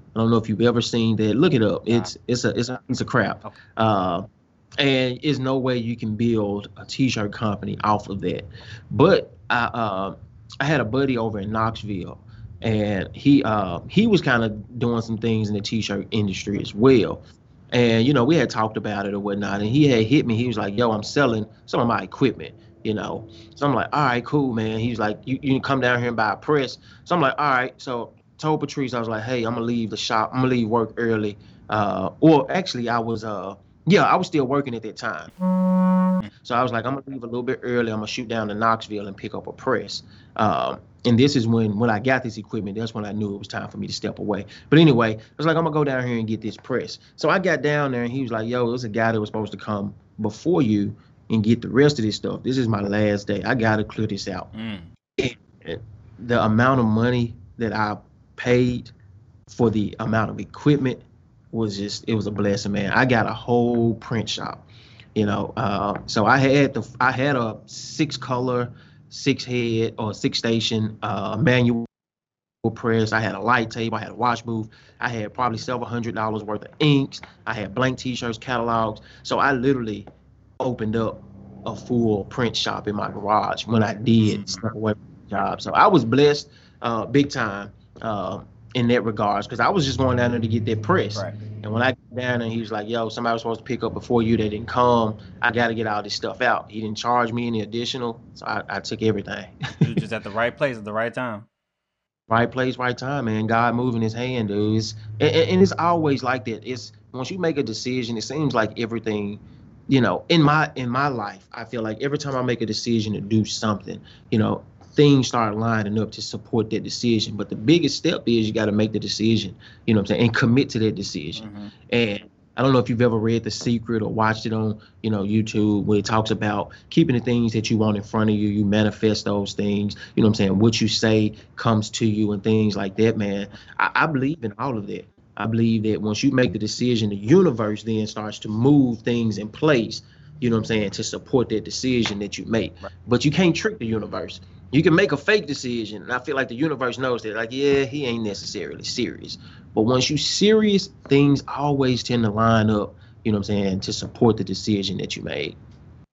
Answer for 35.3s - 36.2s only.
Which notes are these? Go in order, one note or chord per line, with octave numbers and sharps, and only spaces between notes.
F#3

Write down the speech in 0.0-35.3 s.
I don't know if you've ever seen that. Look it up. It's it's a it's a piece of crap. Okay. Uh, and there's no way you can build a t-shirt company off of that. But I uh, I had a buddy over in Knoxville and he uh, he was kind of doing some things in the t-shirt industry as well. And you know, we had talked about it or whatnot, and he had hit me. He was like, "Yo, I'm selling some of my equipment." You know, so I'm like, "All right, cool, man." He's like, "You you can come down here and buy a press." So I'm like, "All right." So told Patrice, I was like, "Hey, I'm gonna leave the shop. I'm gonna leave work early." Uh, or actually, I was uh yeah, I was still working at that time.